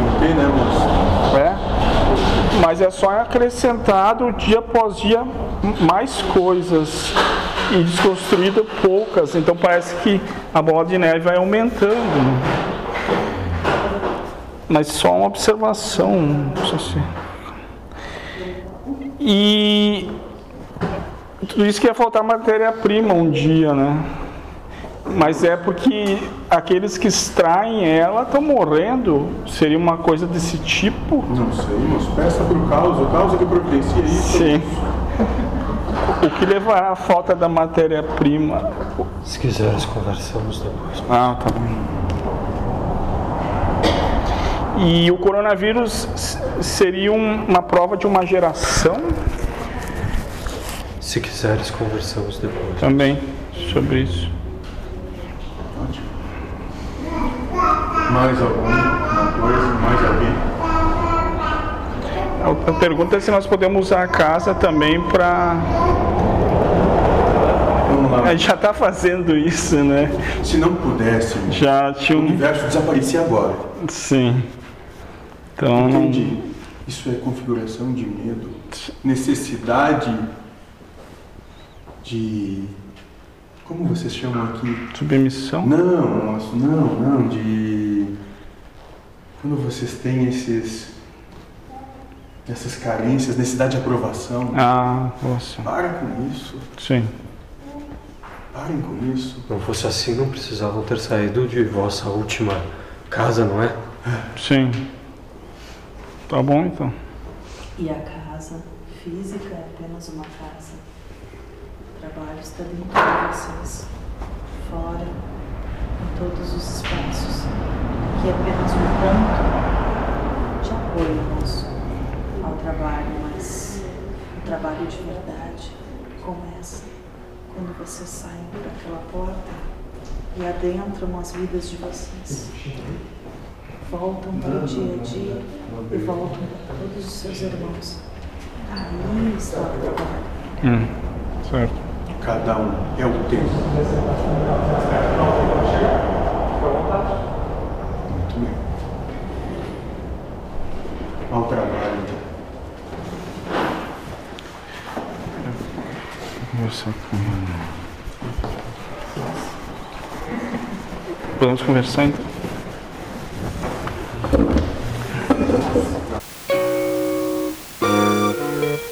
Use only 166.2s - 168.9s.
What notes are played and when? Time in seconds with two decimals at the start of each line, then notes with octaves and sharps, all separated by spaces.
166.50 D#4 F#4 C#5
167.82 G#2 F4 A#4 B4 D6
168.36 D3
168.62 A#4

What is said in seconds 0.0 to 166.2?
tem, né, moço? É. Mas é só acrescentado dia após dia mais coisas e desconstruído poucas. Então parece que a bola de neve vai aumentando. né? Mas só uma observação. E tudo isso que ia faltar matéria-prima um dia, né? Mas é porque aqueles que extraem ela estão morrendo. Seria uma coisa desse tipo? Não sei, moço. Peça pro caos, o caos é que providencia isso. Sim. O que levará à falta da matéria-prima? Se quiseres, conversamos depois. Ah, tá bom. E o coronavírus seria um- uma prova de uma geração Se quiseres, conversamos depois. também sobre isso. Mais alguma coisa, mais alguém? A pergunta é se nós podemos usar a casa também para. Gente já está fazendo isso, né? Se não pudéssemos, Já tinha o um. universo desaparecia agora. Sim. Então. Entendi. Isso é configuração de medo, necessidade de. Como vocês chamam aqui? Submissão? Não, não, não, de. Quando vocês têm esses. essas carências, necessidade de aprovação. Ah, nossa. Para com isso, Sim. Parem com isso. Não fosse assim, não precisavam ter saído de vossa última casa, não é? Sim. Tá bom então. E a casa física é apenas uma casa. O trabalho está dentro de vocês, fora, em todos os espaços, que é apenas um ponto de apoio nosso ao trabalho, mas um trabalho de verdade, como essa, quando vocês saem por aquela porta e adentram as vidas de vocês. Voltam para o dia a dia e voltam para todos os seus irmãos. Aí está o trabalho. Hum, certo. Cada um é o tempo. Muito bem. Ao trabalho, Conversar com Podemos conversar então?